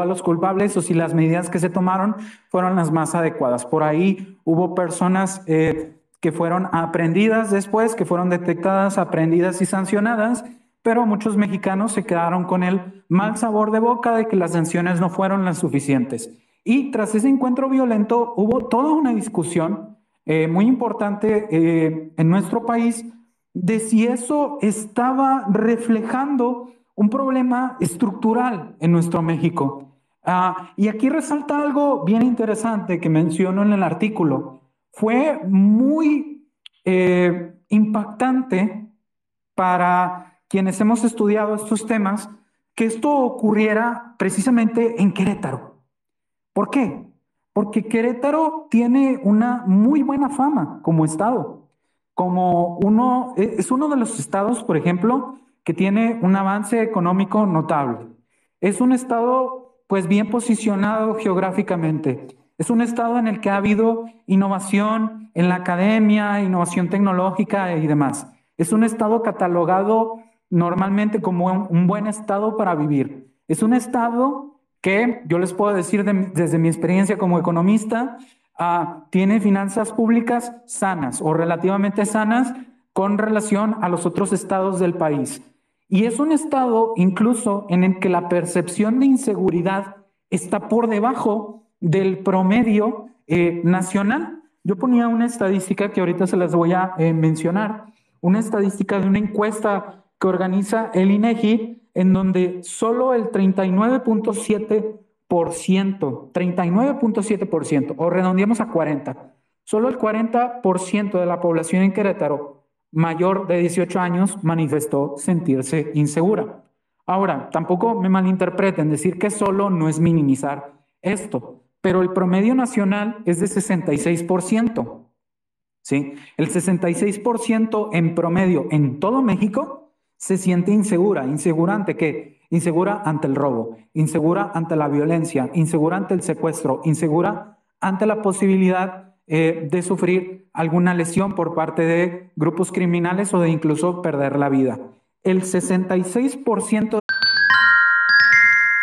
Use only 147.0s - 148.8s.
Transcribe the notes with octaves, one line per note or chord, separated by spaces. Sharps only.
G6
G6
G#6
C6 F6 A#6
G#6
A#6
C7
C7